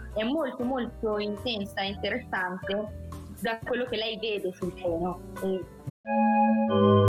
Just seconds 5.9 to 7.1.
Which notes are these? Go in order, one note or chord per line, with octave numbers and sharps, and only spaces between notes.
A3 C#5 G#5
G#2 G#3 G4 B4 C6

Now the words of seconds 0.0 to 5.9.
è molto molto intensa e interessante da quello che lei vede sul treno e